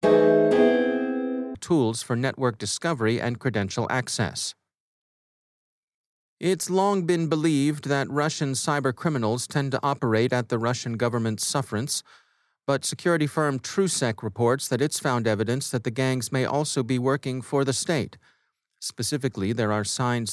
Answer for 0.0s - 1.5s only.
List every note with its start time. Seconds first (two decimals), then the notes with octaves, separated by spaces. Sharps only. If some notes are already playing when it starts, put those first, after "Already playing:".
0.03 E3 A3 D#4 G#4 C5 D#5
0.51 B3 C4 E4 G#4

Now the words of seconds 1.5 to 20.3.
tools for network discovery and credential access. It's long been believed that Russian cybercriminals tend to operate at the Russian government's sufferance but security firm TrueSec reports that it's found evidence that the gangs may also be working for the state. Specifically, there are signs